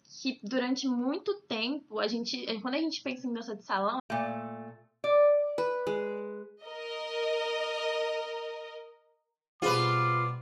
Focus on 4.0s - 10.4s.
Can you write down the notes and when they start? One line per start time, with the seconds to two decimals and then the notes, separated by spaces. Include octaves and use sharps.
4.10 A#2 A3
5.04 D5
5.58 B4
5.87 G#3
6.63 A#4 D#5
9.62 B2 G3 C4 F4 F#4 G#4 B4 D6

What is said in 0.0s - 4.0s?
que durante muito tempo a gente, quando a gente pensa em dança de salão,